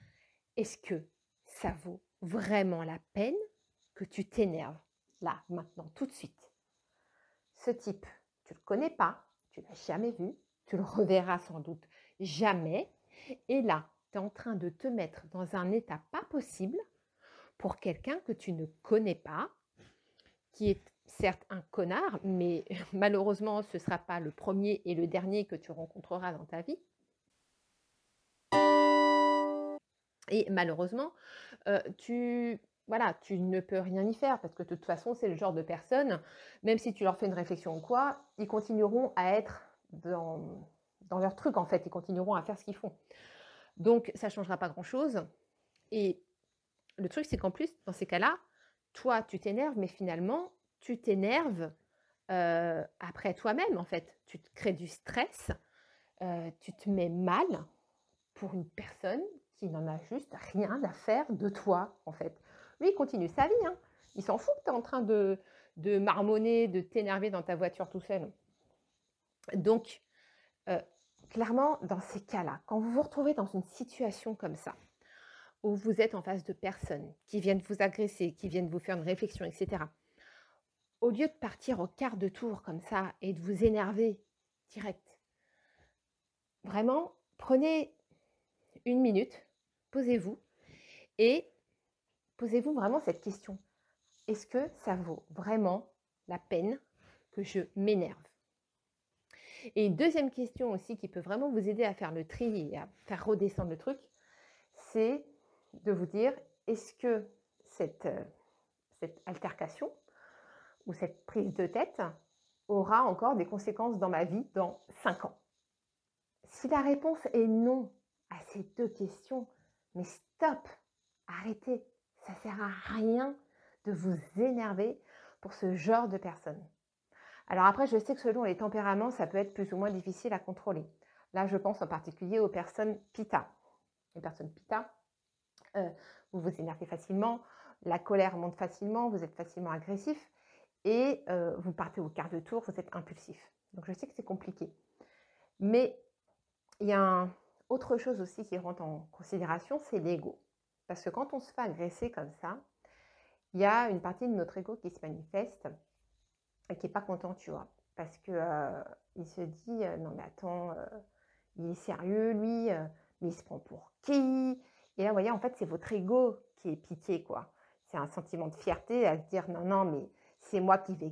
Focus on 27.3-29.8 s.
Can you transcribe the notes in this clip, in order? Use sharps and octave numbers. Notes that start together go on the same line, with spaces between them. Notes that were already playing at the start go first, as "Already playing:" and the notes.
D4 G4 B5